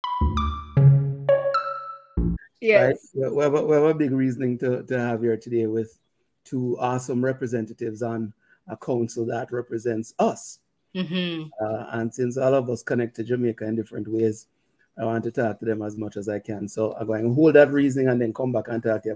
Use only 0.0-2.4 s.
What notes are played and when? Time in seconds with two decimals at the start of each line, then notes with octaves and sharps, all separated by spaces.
0.04 B5
0.21 D2
0.37 D6
0.77 C#3
1.29 C#5
1.54 E6
2.17 A#1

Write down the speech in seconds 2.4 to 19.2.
Yes. Right? We, have a, we have a big reasoning to, to have here today with two awesome representatives on a council that represents us. Mm-hmm. Uh, and since all of us connect to Jamaica in different ways, I want to talk to them as much as I can. So I'm going to hold that reasoning and then come back and talk to you